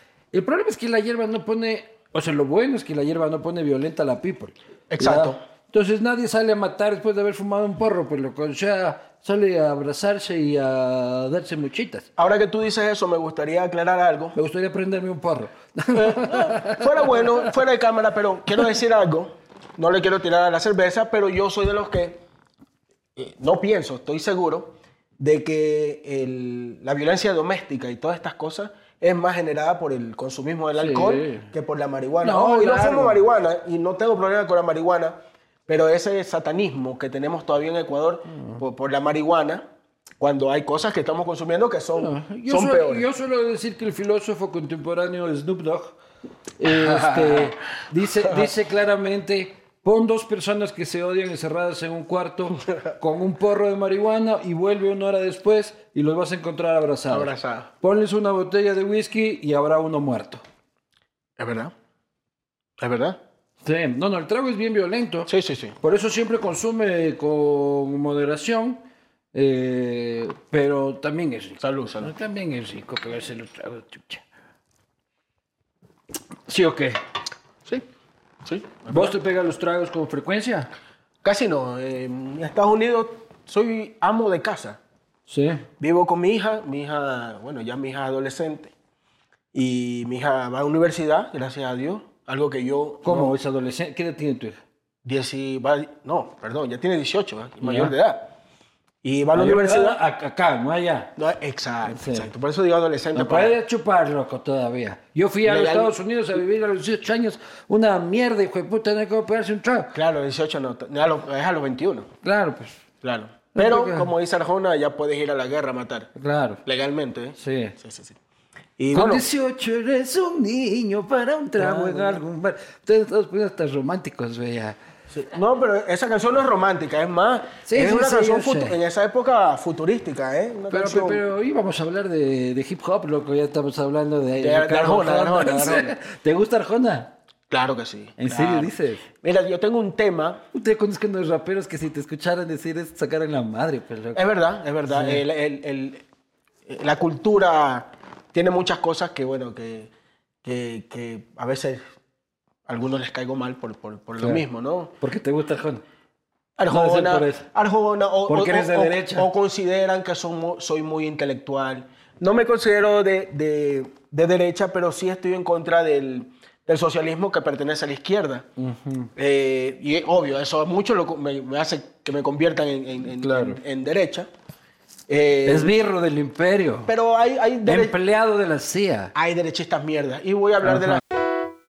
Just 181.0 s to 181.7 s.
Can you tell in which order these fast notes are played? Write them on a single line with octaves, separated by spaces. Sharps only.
F#4 B4 E4